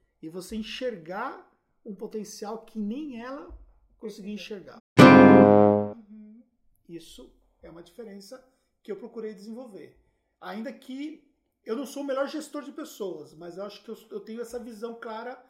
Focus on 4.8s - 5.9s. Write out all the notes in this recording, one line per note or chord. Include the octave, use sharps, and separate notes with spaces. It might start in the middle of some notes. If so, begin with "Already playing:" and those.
G#2 D3 G3 C4 F4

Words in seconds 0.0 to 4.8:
e você enxergar um potencial que nem ela conseguia enxergar.